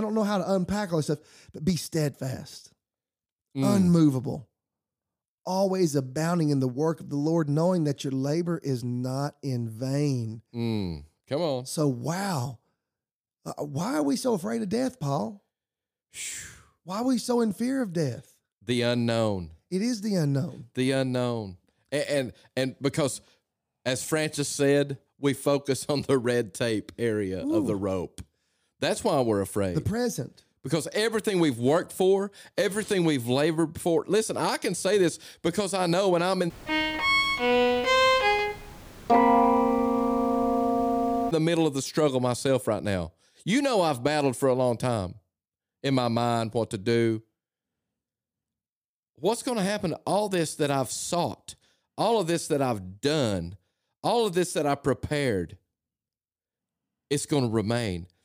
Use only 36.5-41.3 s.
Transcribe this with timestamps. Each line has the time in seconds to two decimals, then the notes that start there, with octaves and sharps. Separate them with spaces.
36.67 D#4
37.01 C#6
37.40 B3
37.86 C5
38.22 G#4
39.10 A#3 C4 B5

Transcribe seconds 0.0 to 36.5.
don't know how to unpack all this stuff, but be steadfast, Mm. unmovable, always abounding in the work of the Lord, knowing that your labor is not in vain. Mm. Come on. So, wow, Uh, why are we so afraid of death, Paul? Why are we so in fear of death? The unknown. It is the unknown. The unknown. And, and and because as Francis said, we focus on the red tape area of the rope. That's why we're afraid. The present. because everything we've worked for, everything we've labored for. Listen, I can say this because I know when I'm in